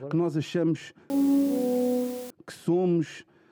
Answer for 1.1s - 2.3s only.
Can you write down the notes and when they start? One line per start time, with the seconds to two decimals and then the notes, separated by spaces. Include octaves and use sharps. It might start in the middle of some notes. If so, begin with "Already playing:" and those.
Already playing: G#2 F#3 C#4
1.47 B3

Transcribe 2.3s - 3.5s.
que somos